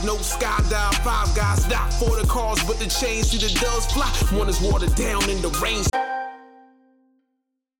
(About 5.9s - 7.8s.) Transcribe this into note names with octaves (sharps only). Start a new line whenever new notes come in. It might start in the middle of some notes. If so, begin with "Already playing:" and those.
C4 A#4 G5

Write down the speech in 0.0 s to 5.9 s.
no skydive. Five guys not for the cars, but the chains see the doves fly. One is watered down in the rains